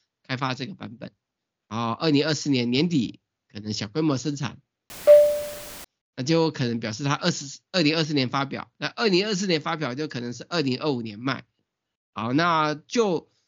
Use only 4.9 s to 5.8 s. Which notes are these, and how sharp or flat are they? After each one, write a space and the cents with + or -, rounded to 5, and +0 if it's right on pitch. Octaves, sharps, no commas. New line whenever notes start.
D5 +10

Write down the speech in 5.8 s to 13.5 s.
那就可能表示它二十二零二四年发表，那二零二四年发表就可能是二零二五年卖。好，那就